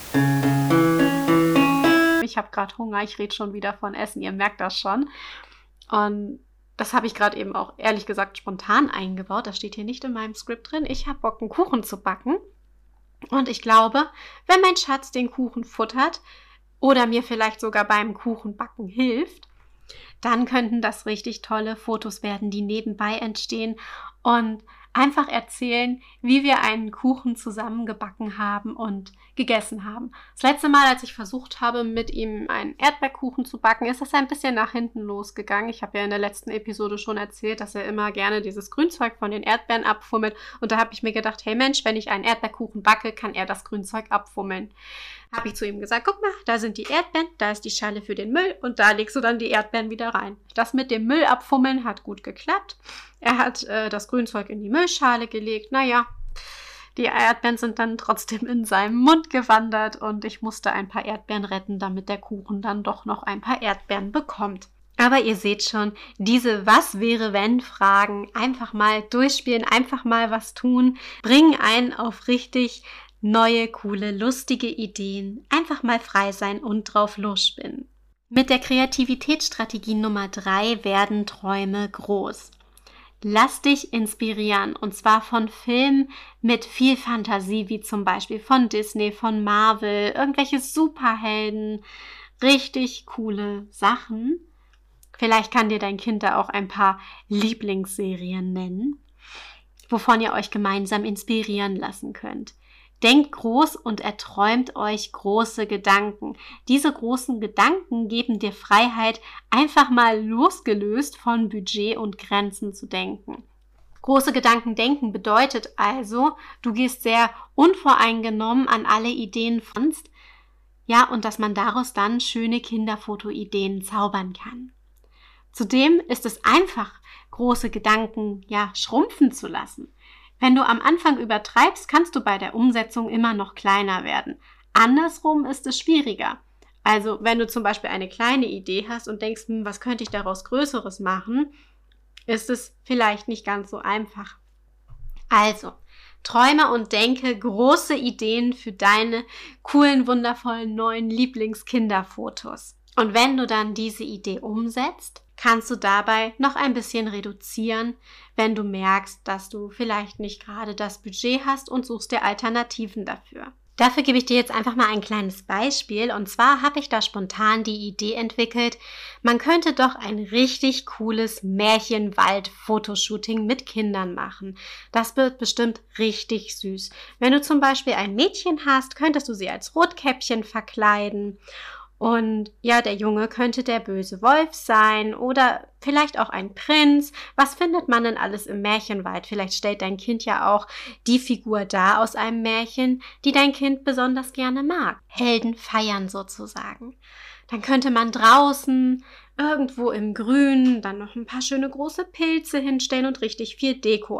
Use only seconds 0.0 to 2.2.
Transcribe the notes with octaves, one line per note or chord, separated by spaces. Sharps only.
C#3
C#3
E3
C#4
E3
C#4
E4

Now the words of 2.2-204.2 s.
Ich habe gerade Hunger. Ich rede schon wieder von Essen. Ihr merkt das schon. Und das habe ich gerade eben auch ehrlich gesagt spontan eingebaut. Das steht hier nicht in meinem Skript drin. Ich habe Bock, einen Kuchen zu backen. Und ich glaube, wenn mein Schatz den Kuchen futtert oder mir vielleicht sogar beim Kuchenbacken hilft, dann könnten das richtig tolle Fotos werden, die nebenbei entstehen und einfach erzählen, wie wir einen Kuchen zusammengebacken haben und gegessen haben. Das letzte Mal, als ich versucht habe, mit ihm einen Erdbeerkuchen zu backen, ist das ein bisschen nach hinten losgegangen. Ich habe ja in der letzten Episode schon erzählt, dass er immer gerne dieses Grünzeug von den Erdbeeren abfummelt. Und da habe ich mir gedacht, hey Mensch, wenn ich einen Erdbeerkuchen backe, kann er das Grünzeug abfummeln. Habe ich zu ihm gesagt, guck mal, da sind die Erdbeeren, da ist die Schale für den Müll und da legst du dann die Erdbeeren wieder rein. Das mit dem Müll abfummeln hat gut geklappt. Er hat äh, das Grünzeug in die Müllschale gelegt. Naja, die Erdbeeren sind dann trotzdem in seinem Mund gewandert und ich musste ein paar Erdbeeren retten, damit der Kuchen dann doch noch ein paar Erdbeeren bekommt. Aber ihr seht schon, diese Was wäre wenn Fragen einfach mal durchspielen, einfach mal was tun, bringen einen auf richtig neue, coole, lustige Ideen, einfach mal frei sein und drauf losspinnen. Mit der Kreativitätsstrategie Nummer drei werden Träume groß. Lass dich inspirieren und zwar von Filmen mit viel Fantasie, wie zum Beispiel von Disney, von Marvel, irgendwelche Superhelden, richtig coole Sachen. Vielleicht kann dir dein Kind da auch ein paar Lieblingsserien nennen, wovon ihr euch gemeinsam inspirieren lassen könnt. Denkt groß und erträumt euch große Gedanken. Diese großen Gedanken geben dir Freiheit, einfach mal losgelöst von Budget und Grenzen zu denken. Große Gedanken denken bedeutet also, du gehst sehr unvoreingenommen an alle Ideen franst, ja, und dass man daraus dann schöne Kinderfotoideen zaubern kann. Zudem ist es einfach, große Gedanken, ja, schrumpfen zu lassen. Wenn du am Anfang übertreibst, kannst du bei der Umsetzung immer noch kleiner werden. Andersrum ist es schwieriger. Also wenn du zum Beispiel eine kleine Idee hast und denkst, hm, was könnte ich daraus Größeres machen, ist es vielleicht nicht ganz so einfach. Also, träume und denke große Ideen für deine coolen, wundervollen neuen Lieblingskinderfotos. Und wenn du dann diese Idee umsetzt, kannst du dabei noch ein bisschen reduzieren, wenn du merkst, dass du vielleicht nicht gerade das Budget hast und suchst dir Alternativen dafür. Dafür gebe ich dir jetzt einfach mal ein kleines Beispiel. Und zwar habe ich da spontan die Idee entwickelt, man könnte doch ein richtig cooles Märchenwald-Fotoshooting mit Kindern machen. Das wird bestimmt richtig süß. Wenn du zum Beispiel ein Mädchen hast, könntest du sie als Rotkäppchen verkleiden und ja, der Junge könnte der böse Wolf sein oder vielleicht auch ein Prinz. Was findet man denn alles im Märchenwald? Vielleicht stellt dein Kind ja auch die Figur dar aus einem Märchen, die dein Kind besonders gerne mag. Helden feiern sozusagen. Dann könnte man draußen irgendwo im Grün dann noch ein paar schöne große Pilze hinstellen und richtig viel Deko